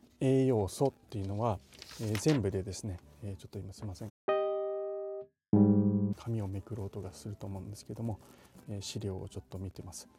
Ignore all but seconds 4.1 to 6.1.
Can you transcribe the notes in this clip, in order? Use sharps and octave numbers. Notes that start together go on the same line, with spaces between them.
G4 D#5
G#2 G3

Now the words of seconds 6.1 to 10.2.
紙をめくる音がすると思うんですけども、え、資料をちょっと見てます。